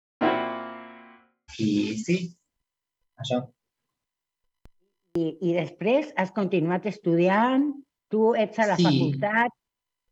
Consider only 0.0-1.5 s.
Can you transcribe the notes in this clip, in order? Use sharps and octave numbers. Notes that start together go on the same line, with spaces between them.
A#2 A#3 C4 E4 F#4